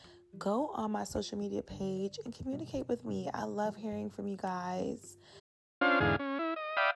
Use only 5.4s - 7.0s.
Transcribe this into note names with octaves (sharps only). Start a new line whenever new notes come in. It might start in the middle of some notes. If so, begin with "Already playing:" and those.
C#4 D4 F4 C5 F5
E2 G#2 D3 G#4 F5
C#4
E4
D#5
D5 E5 F5 G5 B5 D#6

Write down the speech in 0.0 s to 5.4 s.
go on my social media page and communicate with me. I love hearing from you guys.